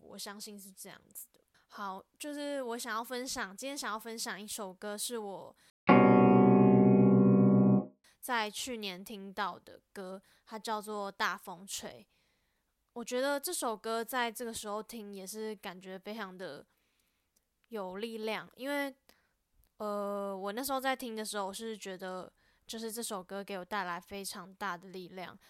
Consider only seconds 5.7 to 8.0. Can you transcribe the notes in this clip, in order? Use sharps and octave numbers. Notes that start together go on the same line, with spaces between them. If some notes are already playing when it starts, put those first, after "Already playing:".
C2 B2 C#4